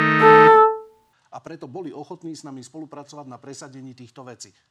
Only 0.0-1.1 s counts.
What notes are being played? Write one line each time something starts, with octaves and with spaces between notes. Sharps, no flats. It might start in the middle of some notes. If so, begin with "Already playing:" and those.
Already playing: D#3 A3 D#4
A4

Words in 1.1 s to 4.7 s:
a preto boli ochotní s nami spolupracovať na presadení týchto vecí.